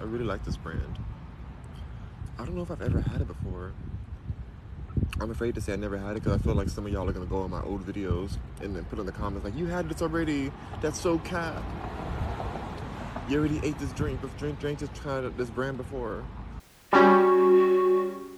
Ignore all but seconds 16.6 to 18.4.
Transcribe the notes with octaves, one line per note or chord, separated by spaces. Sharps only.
G3 C#4 F#4